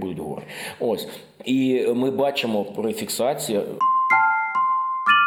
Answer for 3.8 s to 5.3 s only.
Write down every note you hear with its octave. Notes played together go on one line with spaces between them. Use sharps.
C6
G5 A5 F6 C7
C6
D6 F6 A6 D#7 F#7